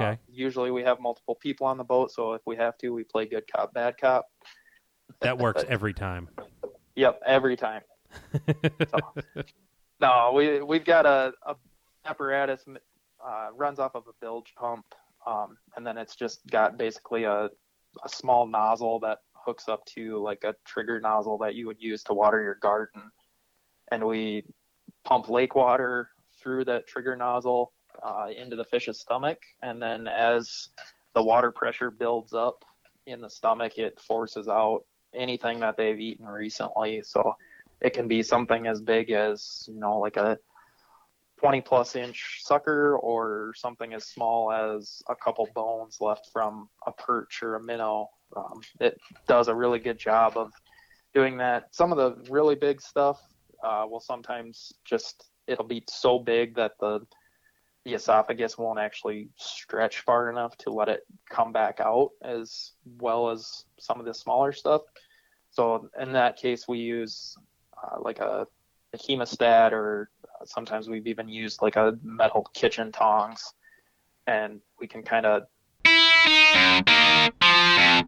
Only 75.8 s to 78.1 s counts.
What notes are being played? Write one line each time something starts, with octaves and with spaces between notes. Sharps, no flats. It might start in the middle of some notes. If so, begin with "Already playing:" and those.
E4
D#4
F#2
A#3 D#4
F3
F2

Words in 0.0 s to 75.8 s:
Uh, usually we have multiple people on the boat, so if we have to, we play good cop, bad cop. That works every time. Yep, every time. So, no, we we've got a, a apparatus uh, runs off of a bilge pump, um, and then it's just got basically a a small nozzle that hooks up to like a trigger nozzle that you would use to water your garden, and we pump lake water through that trigger nozzle uh, into the fish's stomach, and then as the water pressure builds up in the stomach, it forces out anything that they've eaten recently. So it can be something as big as you know like a 20 plus inch sucker or something as small as a couple bones left from a perch or a minnow. Um, it does a really good job of doing that. Some of the really big stuff uh, will sometimes just it'll be so big that the the esophagus won't actually stretch far enough to let it come back out as well as some of the smaller stuff. So in that case, we use uh, like a, a hemostat, or sometimes we've even used like a metal kitchen tongs, and we can kind of